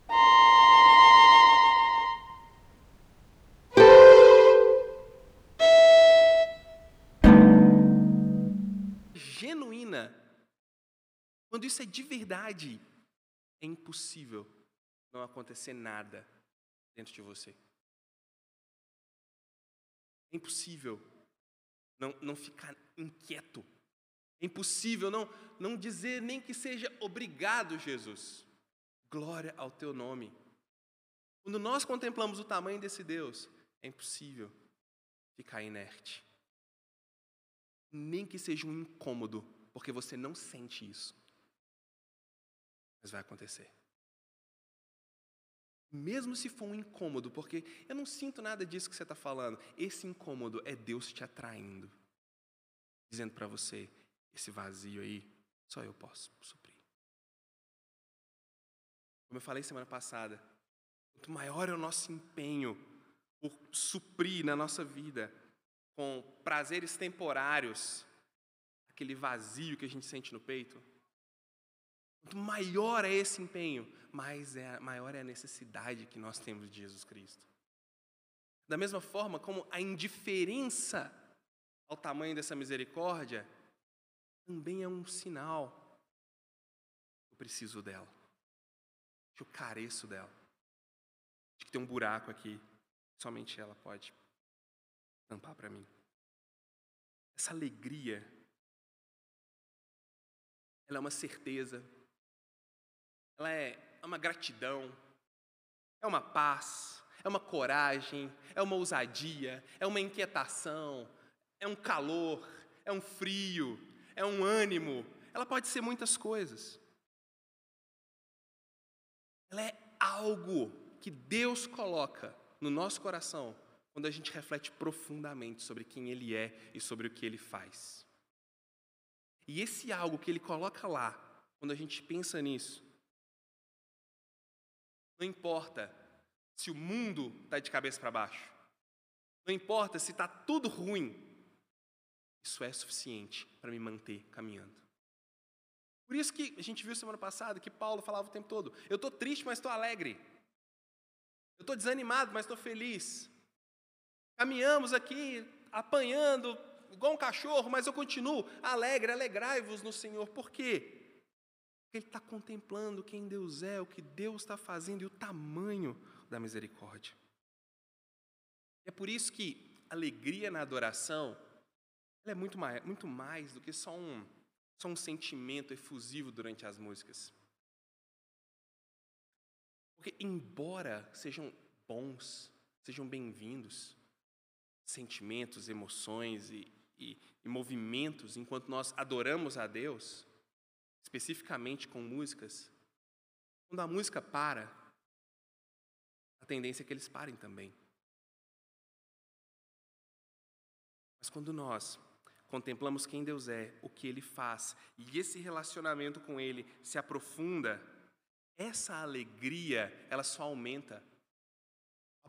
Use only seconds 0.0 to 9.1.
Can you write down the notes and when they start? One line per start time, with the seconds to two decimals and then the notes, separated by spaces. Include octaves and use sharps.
0.12 A#5 C6
3.77 G4 A4 B4 C5
5.60 E5
7.24 D3 G3 A3 B3 D#4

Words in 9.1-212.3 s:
genuína, quando isso é de verdade, é impossível não acontecer nada dentro de você. É impossível não, não ficar inquieto. É impossível não, não dizer nem que seja obrigado, Jesus. Glória ao teu nome. Quando nós contemplamos o tamanho desse Deus, é impossível ficar inerte. Nem que seja um incômodo, porque você não sente isso mas vai acontecer. Mesmo se for um incômodo, porque eu não sinto nada disso que você está falando, esse incômodo é Deus te atraindo, dizendo para você: esse vazio aí, só eu posso suprir. Como eu falei semana passada, quanto maior é o nosso empenho por suprir na nossa vida com prazeres temporários, aquele vazio que a gente sente no peito, Quanto maior é esse empenho, mais é, maior é a necessidade que nós temos de Jesus Cristo. Da mesma forma como a indiferença ao tamanho dessa misericórdia também é um sinal. Eu preciso dela. Que eu careço dela. De que tem um buraco aqui. Somente ela pode tampar para mim. Essa alegria, ela é uma certeza ela é uma gratidão, é uma paz, é uma coragem, é uma ousadia, é uma inquietação, é um calor, é um frio, é um ânimo. Ela pode ser muitas coisas. Ela é algo que Deus coloca no nosso coração quando a gente reflete profundamente sobre quem Ele é e sobre o que Ele faz. E esse algo que Ele coloca lá, quando a gente pensa nisso, não importa se o mundo está de cabeça para baixo. Não importa se está tudo ruim. Isso é suficiente para me manter caminhando. Por isso que a gente viu semana passada que Paulo falava o tempo todo: eu estou triste, mas estou alegre. Eu estou desanimado, mas estou feliz. Caminhamos aqui apanhando igual um cachorro, mas eu continuo alegre, alegrai-vos no Senhor. Por quê? Porque ele está contemplando quem Deus é, o que Deus está fazendo e o tamanho da misericórdia. É por isso que alegria na adoração é muito mais, muito mais do que só um, só um sentimento efusivo durante as músicas. Porque, embora sejam bons, sejam bem-vindos, sentimentos, emoções e, e, e movimentos enquanto nós adoramos a Deus, especificamente com músicas, quando a música para, a tendência é que eles parem também. Mas quando nós contemplamos quem Deus é, o que Ele faz, e esse relacionamento com Ele se aprofunda, essa alegria, ela só aumenta, a